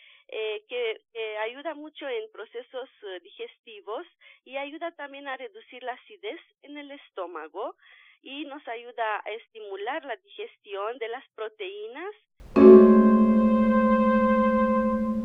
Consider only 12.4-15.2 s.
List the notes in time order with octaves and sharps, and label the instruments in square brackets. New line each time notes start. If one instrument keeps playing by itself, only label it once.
[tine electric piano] G#3 A3 C#5 [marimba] C#4 [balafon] F#4 [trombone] C5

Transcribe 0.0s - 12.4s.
eh, que, ayuda mucho en procesos eh, digestivos y ayuda también a reducir la acidez en el estómago y nos ayuda a estimular la digestión de las proteínas